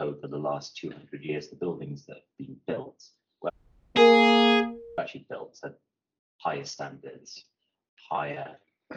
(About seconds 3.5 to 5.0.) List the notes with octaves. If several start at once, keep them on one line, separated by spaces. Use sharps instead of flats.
A#3 G#4 A#4